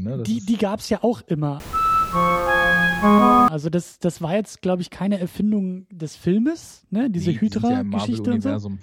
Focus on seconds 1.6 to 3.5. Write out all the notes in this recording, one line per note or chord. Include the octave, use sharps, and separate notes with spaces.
E6
F3 C#6
G#5
G#3 C#6
B3